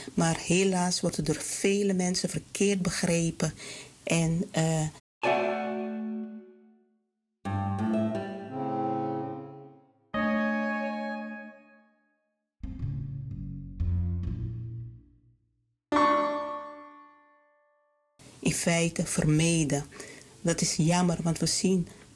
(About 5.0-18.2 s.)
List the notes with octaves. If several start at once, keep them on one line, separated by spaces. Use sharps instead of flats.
A3 F#4 D5 G#5 A5
G2
A2
E5
G3
A2 C#3 C4
A3 D4 C#5 D#5 G#5
C4
A2 C#3
F#1
F2
A#1 E4
D4 C#6